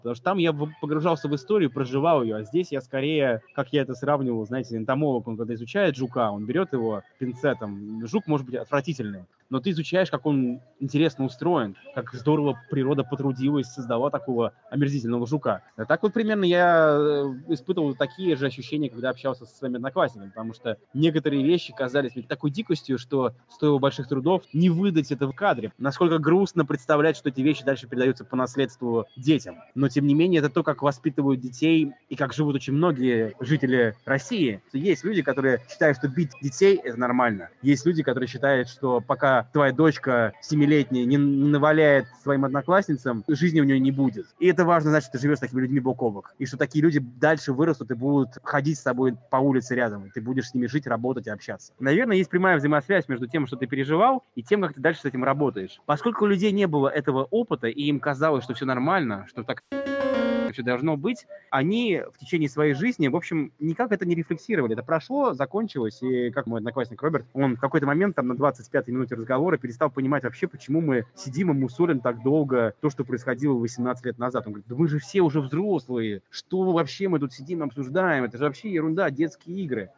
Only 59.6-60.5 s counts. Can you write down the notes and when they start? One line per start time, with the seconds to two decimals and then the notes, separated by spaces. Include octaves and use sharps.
59.72 C#4
59.86 C#4
60.00 C4
60.14 A#3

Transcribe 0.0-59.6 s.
Потому что там я погружался в историю, проживал ее. А здесь я скорее, как я это сравнивал, знаете, энтомолог, он когда изучает жука, он берет его пинцетом. Жук может быть отвратительный но ты изучаешь, как он интересно устроен, как здорово природа потрудилась, создала такого омерзительного жука. Так вот примерно я э, испытывал такие же ощущения, когда общался со своими одноклассниками, потому что некоторые вещи казались мне такой дикостью, что стоило больших трудов не выдать это в кадре. Насколько грустно представлять, что эти вещи дальше передаются по наследству детям. Но тем не менее, это то, как воспитывают детей и как живут очень многие жители России. Есть люди, которые считают, что бить детей– это нормально. Есть люди, которые считают, что пока твоя дочка семилетняя не, не наваляет своим одноклассницам, жизни у нее не будет. И это важно знать, что ты живешь с такими людьми бок о бок. И что такие люди дальше вырастут и будут ходить с тобой по улице рядом. Ты будешь с ними жить, работать и общаться. Наверное, есть прямая взаимосвязь между тем, что ты переживал, и тем, как ты дальше с этим работаешь. Поскольку у людей не было этого опыта, и им казалось, что все нормально, что так